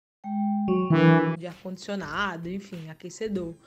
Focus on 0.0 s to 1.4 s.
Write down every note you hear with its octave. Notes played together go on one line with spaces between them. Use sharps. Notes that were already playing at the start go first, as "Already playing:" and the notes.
G#3 G5
F#3 C#6
E3 D4 A#4 B4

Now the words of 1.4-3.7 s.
de ar-condicionado, enfim, aquecedor.